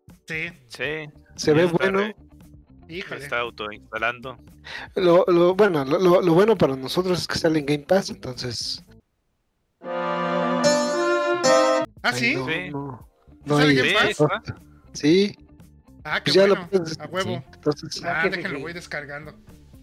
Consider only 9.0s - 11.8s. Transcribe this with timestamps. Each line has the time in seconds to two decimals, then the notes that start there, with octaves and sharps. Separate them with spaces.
9.85 F3 B3 D5
10.64 D4
10.93 F4
11.44 C4 D#4 E5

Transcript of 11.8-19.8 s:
Ah, sí. No, Sí. no, no ¿Sale hay- Game Pass? Sí, Ah, qué pues ya bueno. lo puedes. A huevo. Sí. Entonces, Ah, déjenlo, voy descargando.